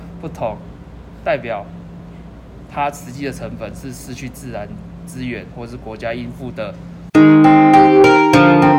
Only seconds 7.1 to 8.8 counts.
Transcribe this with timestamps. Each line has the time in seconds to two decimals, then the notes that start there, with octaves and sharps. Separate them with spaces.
7.15 D#3 G#3
7.44 C4
7.73 G4
8.04 A#4
8.33 D3 F3
8.62 D3 C4